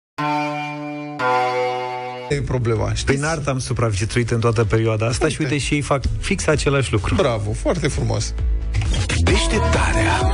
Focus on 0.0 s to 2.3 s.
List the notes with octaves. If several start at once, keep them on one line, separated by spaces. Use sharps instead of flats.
D3
B2